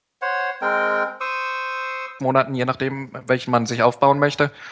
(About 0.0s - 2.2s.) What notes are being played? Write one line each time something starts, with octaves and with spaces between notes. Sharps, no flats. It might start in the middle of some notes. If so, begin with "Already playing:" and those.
C5 C#5 F#5
G#3 C4 A#4 G5
C5 C#6 D#6 E6